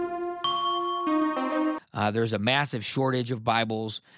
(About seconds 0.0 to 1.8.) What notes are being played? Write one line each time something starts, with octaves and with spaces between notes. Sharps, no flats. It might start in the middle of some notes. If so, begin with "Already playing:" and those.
Already playing: F4
C#6
D#4
D#4
C4
D#4